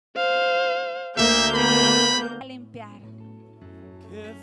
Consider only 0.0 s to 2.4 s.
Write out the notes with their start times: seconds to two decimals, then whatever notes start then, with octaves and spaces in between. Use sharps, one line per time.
0.17 C5 F5
1.18 D2 A#3 E5 G6
1.54 B3 B5